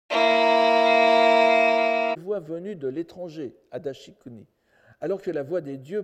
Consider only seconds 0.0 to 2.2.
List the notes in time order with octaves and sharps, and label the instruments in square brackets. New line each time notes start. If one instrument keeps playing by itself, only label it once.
[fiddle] A#3 E4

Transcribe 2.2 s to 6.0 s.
voix venues de l'étranger, Adashikuni, alors que la voix des dieux